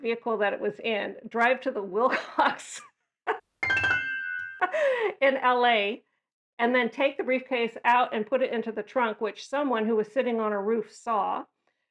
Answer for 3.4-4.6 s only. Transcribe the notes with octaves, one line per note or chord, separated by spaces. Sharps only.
C7
G6
E7
G6
F#6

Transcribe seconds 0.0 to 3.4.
vehicle that it was in, drive to the Wilcox